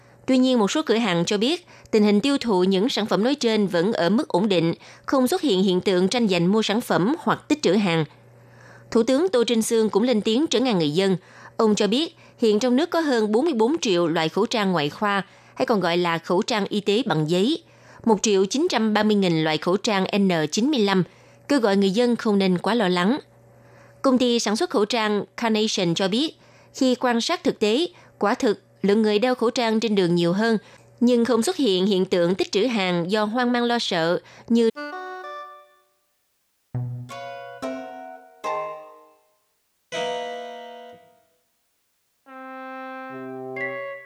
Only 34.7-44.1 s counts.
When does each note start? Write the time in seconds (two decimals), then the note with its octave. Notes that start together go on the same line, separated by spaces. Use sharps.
34.77 D4
34.92 F#4
35.24 D5
36.74 B2
37.09 B4 C#5 F5
37.62 C4 A#4 E5 F#5
38.44 D#3 G#4 C5 A5 A#5
39.92 A#3 D#4 E4 B4
42.28 C4
43.11 C3
43.56 C#5 B6 C7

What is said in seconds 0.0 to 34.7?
Tuy nhiên, một số cửa hàng cho biết tình hình tiêu thụ những sản phẩm nói trên vẫn ở mức ổn định, không xuất hiện hiện tượng tranh giành mua sản phẩm hoặc tích trữ hàng. Thủ tướng Tô Trinh Sương cũng lên tiếng trấn an người dân. Ông cho biết hiện trong nước có hơn 44 triệu loại khẩu trang ngoại khoa, hay còn gọi là khẩu trang y tế bằng giấy, 1 triệu 930 nghìn loại khẩu trang N95, kêu gọi người dân không nên quá lo lắng. Công ty sản xuất khẩu trang Carnation cho biết, khi quan sát thực tế, quả thực lượng người đeo khẩu trang trên đường nhiều hơn, nhưng không xuất hiện hiện tượng tích trữ hàng do hoang mang lo sợ như